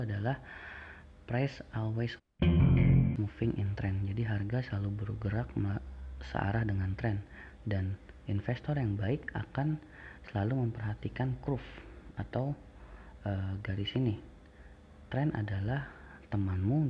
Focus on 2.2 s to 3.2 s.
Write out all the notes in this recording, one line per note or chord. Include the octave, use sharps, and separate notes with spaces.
E2 F3
F1
A2